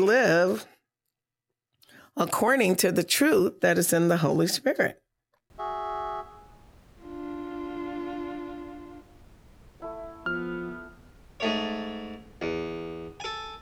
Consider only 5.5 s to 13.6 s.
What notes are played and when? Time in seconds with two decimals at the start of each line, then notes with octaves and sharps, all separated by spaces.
5.58 F#4 G#4 E5
7.02 D4 F4
9.80 A3 E4 F#5
10.26 F3 B3 F6
11.40 G#2 A3 C#5
12.42 E2
13.20 A4 G#5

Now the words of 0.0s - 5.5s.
live according to the truth that is in the Holy Spirit.